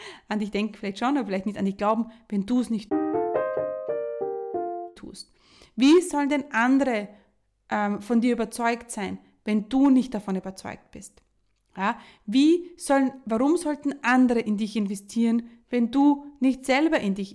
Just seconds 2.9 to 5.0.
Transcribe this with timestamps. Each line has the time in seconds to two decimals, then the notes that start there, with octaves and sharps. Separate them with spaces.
2.91 D#4 G4
3.13 F4 A4
3.34 C5 D#5
3.57 C5 D#5
3.88 A#4 D5
4.21 G4 A#4
4.54 F4 A4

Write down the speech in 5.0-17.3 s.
tust. Wie sollen denn andere ähm, von dir überzeugt sein, wenn du nicht davon überzeugt bist? Ja, wie sollen, warum sollten andere in dich investieren, wenn du nicht selber in dich